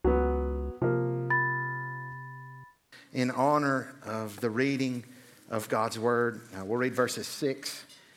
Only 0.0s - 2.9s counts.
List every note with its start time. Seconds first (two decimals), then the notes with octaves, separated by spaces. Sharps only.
0.04 C#2 F#3 B3
0.82 C3 F3 A#3
1.30 B5 A6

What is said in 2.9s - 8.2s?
in honor of the reading of God's Word, we'll read verses 6